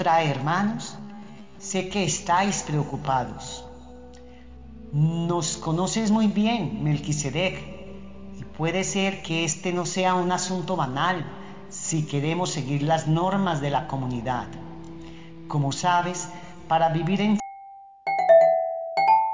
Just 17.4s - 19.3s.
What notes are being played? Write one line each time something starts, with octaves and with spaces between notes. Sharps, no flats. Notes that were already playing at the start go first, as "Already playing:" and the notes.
Already playing: G5
G5
F#5
E5
F#5
G5
A5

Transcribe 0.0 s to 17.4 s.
trae, hermanos? Sé que estáis preocupados. Nos conoces muy bien, Melquisedec, y puede ser que este no sea un asunto banal si queremos seguir las normas de la comunidad. Como sabes, para vivir en